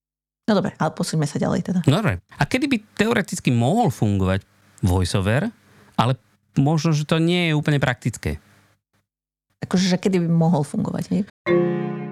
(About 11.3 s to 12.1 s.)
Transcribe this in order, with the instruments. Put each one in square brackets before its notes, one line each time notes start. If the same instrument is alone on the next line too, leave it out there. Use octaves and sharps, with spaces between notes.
[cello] D3 G#3 [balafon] F3 F4 C5